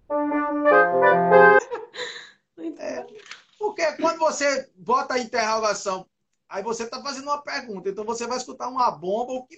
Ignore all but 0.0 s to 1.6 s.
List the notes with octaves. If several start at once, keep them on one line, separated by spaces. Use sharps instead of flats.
D4
D4
D4
D5
F3 G#4 C5
C3
B4 D5
F3
C3 G#4 C5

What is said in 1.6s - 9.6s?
É, porque quando você bota a interrogação, aí você está fazendo uma pergunta, então você vai escutar uma bomba ou o que